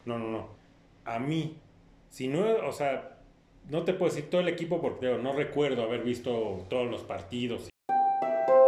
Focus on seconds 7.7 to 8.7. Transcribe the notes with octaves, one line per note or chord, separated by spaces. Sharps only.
G5
E5
C5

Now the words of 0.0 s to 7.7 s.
No, no, no. A mí, si no, o sea, no te puedo decir todo el equipo porque no recuerdo haber visto todos los partidos,